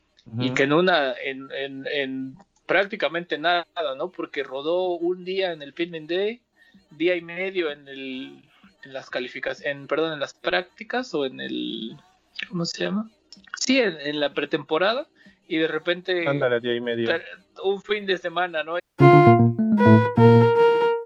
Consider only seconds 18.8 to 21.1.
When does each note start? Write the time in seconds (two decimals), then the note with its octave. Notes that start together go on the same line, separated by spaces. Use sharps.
19.00 C#3 C#4 F4
19.13 D3 D4
19.27 A#2 A#3
19.39 A#2 A#3
19.59 A3
19.72 G#3
19.79 B4
19.86 A2 A3
20.17 A#2 A#3 A#4
20.57 A#4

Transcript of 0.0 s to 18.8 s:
y que en una, en, en, prácticamente nada, ¿no? Porque rodó un día en el Filming Day, día y medio en el en las calificaciones, en, perdón, en las prácticas o en el, ¿cómo se llama? Sí, en, la pretemporada y de repente Ándale, día y medio. un fin de semana, ¿no?